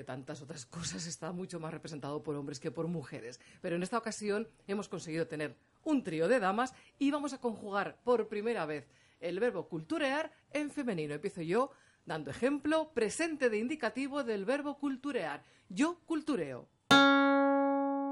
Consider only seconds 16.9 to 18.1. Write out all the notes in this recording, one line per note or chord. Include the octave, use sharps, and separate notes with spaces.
C#4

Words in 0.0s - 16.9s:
tantas otras cosas está mucho más representado por hombres que por mujeres. Pero en esta ocasión hemos conseguido tener un trío de damas y vamos a conjugar por primera vez el verbo culturear en femenino. Empiezo yo dando ejemplo presente de indicativo del verbo culturear. Yo cultureo.